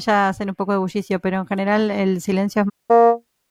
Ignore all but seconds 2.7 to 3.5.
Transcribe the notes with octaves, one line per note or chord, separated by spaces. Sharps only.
A#3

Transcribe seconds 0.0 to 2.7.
ya hacen un poco de bullicio, pero en general el silencio